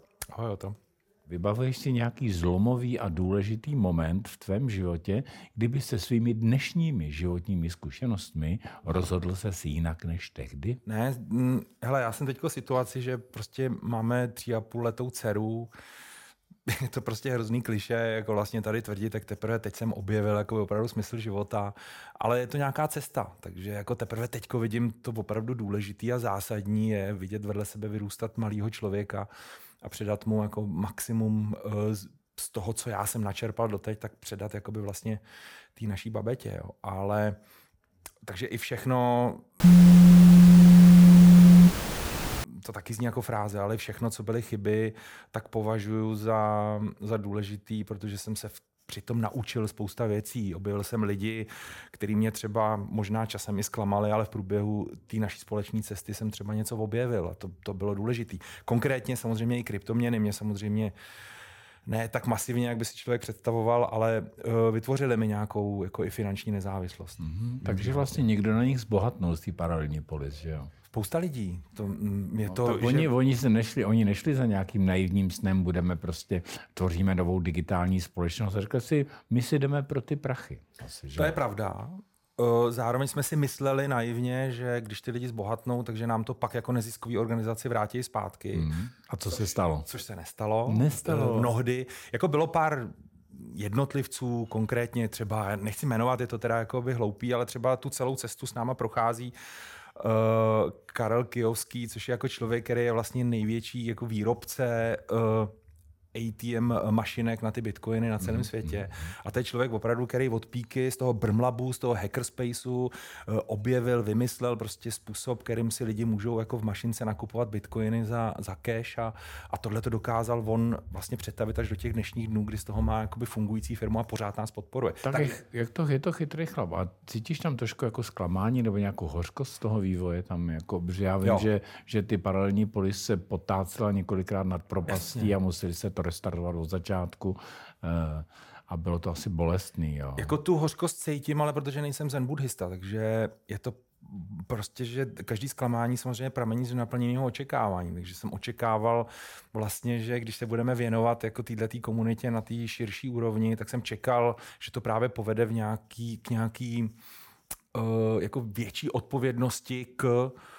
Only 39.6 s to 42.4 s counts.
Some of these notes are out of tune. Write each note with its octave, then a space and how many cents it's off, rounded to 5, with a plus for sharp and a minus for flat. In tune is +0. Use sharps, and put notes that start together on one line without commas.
F3 +20